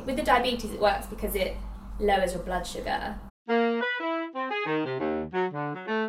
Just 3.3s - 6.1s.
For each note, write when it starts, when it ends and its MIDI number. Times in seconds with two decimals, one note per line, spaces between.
3.49 3.78 58
3.81 3.98 71
4.00 4.26 64
4.35 4.46 60
4.51 4.65 68
4.66 4.81 51
4.85 4.98 48
5.00 5.24 39
5.33 5.46 54
5.53 5.73 50
5.74 5.87 54
5.87 6.05 57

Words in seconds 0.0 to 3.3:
With the diabetes, it works because it lowers your blood sugar.